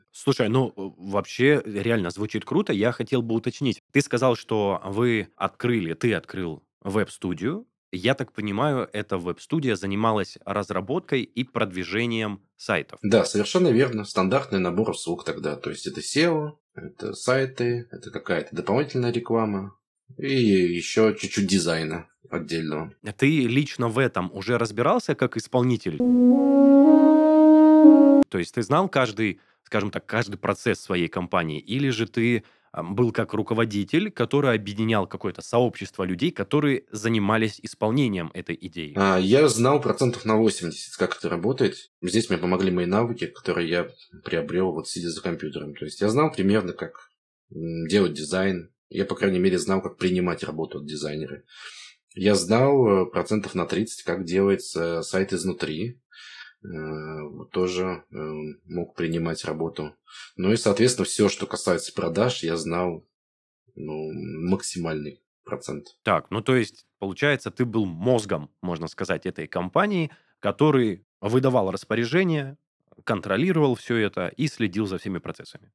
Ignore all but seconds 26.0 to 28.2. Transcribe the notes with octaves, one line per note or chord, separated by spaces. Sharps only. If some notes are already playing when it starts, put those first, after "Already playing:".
Already playing: B3
C#4
D#4
C#4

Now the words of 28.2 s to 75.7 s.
То есть ты знал каждый, скажем так, каждый процесс своей компании? Или же ты был как руководитель, который объединял какое-то сообщество людей, которые занимались исполнением этой идеи? А, я знал процентов на 80, как это работает. Здесь мне помогли мои навыки, которые я приобрел, вот сидя за компьютером. То есть я знал примерно, как делать дизайн. Я, по крайней мере, знал, как принимать работу от дизайнера. Я знал э, процентов на 30, как делается сайт изнутри. Э, тоже э, мог принимать работу. Ну и, соответственно, все, что касается продаж, я знал ну, максимальный процент. Так, ну то есть, получается, ты был мозгом, можно сказать, этой компании, который выдавал распоряжение, контролировал все это и следил за всеми процессами.